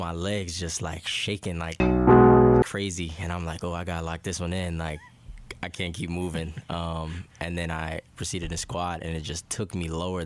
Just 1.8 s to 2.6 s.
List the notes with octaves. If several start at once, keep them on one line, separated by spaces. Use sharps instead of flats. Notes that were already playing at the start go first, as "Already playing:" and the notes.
Already playing: B1
B2 G#3 B3